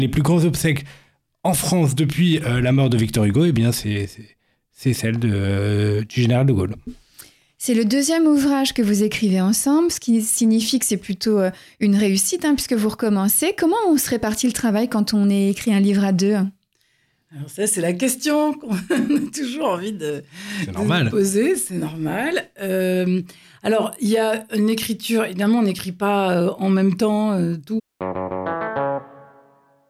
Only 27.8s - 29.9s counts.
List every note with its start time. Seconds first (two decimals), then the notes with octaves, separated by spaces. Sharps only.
28.01 F#2
28.15 F#2
28.31 F#2
28.46 E3
28.61 A3
28.76 C#3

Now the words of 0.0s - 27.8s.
les plus grands obsèques en France depuis la mort de Victor Hugo, et eh bien c'est c'est celle de, du général de Gaulle. C'est le deuxième ouvrage que vous écrivez ensemble, ce qui signifie que c'est plutôt euh, une réussite, hein, puisque vous recommencez. Comment on se répartit le travail quand on écrit un livre à deux? Alors ça, c'est la question qu'on a toujours envie de, de poser. C'est normal. Euh, alors, il y a une écriture. Évidemment, on n'écrit pas euh, en même temps euh, tout